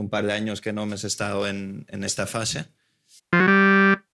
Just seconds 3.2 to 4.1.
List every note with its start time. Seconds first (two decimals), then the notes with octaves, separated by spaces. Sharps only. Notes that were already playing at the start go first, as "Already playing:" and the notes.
3.33 F3
3.40 F#3
3.48 G3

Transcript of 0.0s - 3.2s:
un par de años que no hemos estado en, en esta fase.